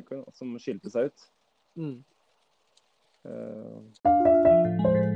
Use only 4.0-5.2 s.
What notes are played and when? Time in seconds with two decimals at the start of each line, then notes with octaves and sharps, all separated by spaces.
4.05 D4 F5
4.20 F4
4.25 E5
4.34 F4
4.45 E5
4.50 F3
4.65 A2
4.79 G#3
4.84 C5
4.95 A2